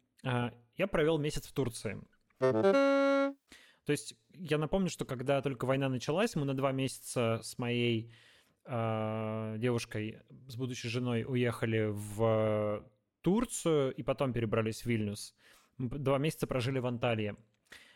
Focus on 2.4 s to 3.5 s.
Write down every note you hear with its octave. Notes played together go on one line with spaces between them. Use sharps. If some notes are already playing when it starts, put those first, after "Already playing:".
C3
A2
G3
C#4